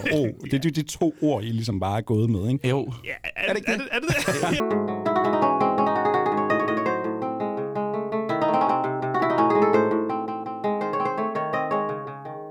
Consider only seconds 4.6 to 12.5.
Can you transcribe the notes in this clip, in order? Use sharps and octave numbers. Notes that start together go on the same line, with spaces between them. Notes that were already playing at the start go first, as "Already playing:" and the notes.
Already playing: A3 E4 F#4
G#2
F#3
G#2 E4
F#4
G#3 E4
D#4
E3 C#4
G#3 C4
G#2 C#4
D#4
D#3 F#4
G#4
D#3 F#4
G#4
G#2
C#5
A2 D#5
C#5
A2 D#5
C#5
F#3 C5
A2
C4
G#3
C#3
G#3
A3
A3
D#3 E4
D#4
A3
C4
C#4
C3 C4
C3
C3
F#4
E3 E4
D#4
A2 C#4
G#3 G#4
A4
A2 C5
A2
C4
C4
C4
G#3
D#3 C5
C#5
C4
C5
A3 C#5
D#3 C#5
C4 D#5
G#3 C#5
C#3
C#3
D#3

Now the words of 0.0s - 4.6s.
ord, det er jo de to ord, I ligesom bare er gået med, ikke? jo, Ja, er, er, det, er, det, er det det?